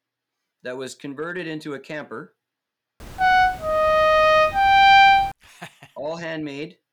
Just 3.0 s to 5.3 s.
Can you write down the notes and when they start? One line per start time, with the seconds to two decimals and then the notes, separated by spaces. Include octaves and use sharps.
3.20 F#5
3.61 D#5
4.54 G5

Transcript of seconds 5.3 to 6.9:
all handmade.